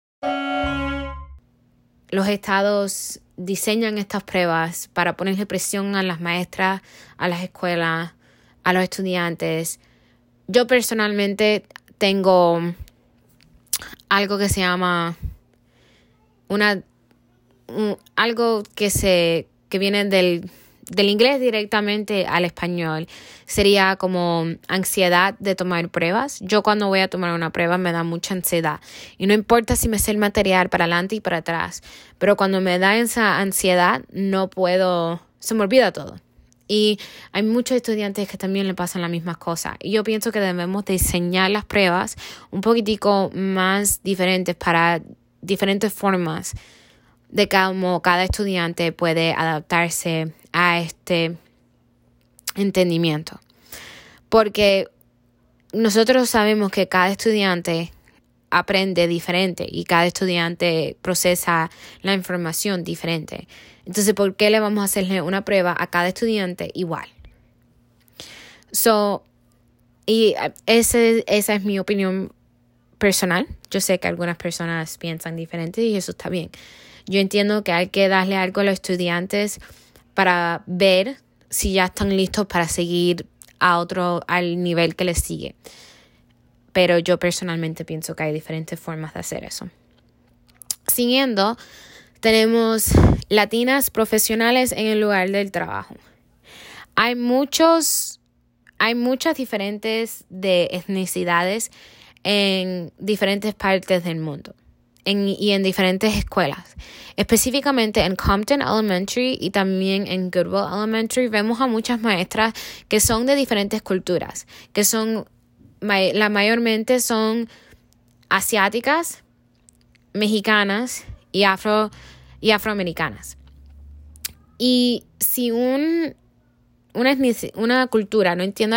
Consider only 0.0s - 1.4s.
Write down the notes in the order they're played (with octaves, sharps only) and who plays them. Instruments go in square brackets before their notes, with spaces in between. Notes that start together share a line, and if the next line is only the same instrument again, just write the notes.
[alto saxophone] C#4 [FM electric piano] D5 E5 F#5
[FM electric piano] C#2 C6